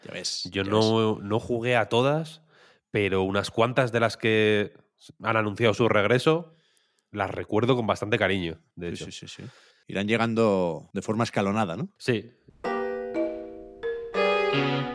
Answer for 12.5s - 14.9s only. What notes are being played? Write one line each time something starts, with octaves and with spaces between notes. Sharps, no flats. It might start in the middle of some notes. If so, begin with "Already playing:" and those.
A#3 G4 B4
E4 D#5
A#4
G3 G4 G#4 A#4 B4 D5
C#3 B3 F#4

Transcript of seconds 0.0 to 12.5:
Ya ves. Yo ya ves. no, no jugué a todas, pero unas cuantas de las que han anunciado su regreso las recuerdo con bastante cariño, de Sí, hecho. sí, sí, sí. Irán llegando de forma escalonada, ¿no? Sí,